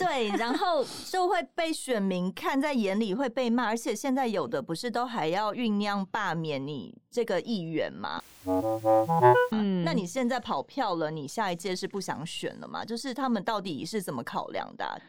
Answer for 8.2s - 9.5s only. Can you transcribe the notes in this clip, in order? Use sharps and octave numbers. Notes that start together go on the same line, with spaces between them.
F#2
A2
A2
E3
B2
B4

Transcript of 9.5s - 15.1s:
嗯，那你现在跑票了，你下一届是不想选了吗？就是他们到底是怎么考量的啊？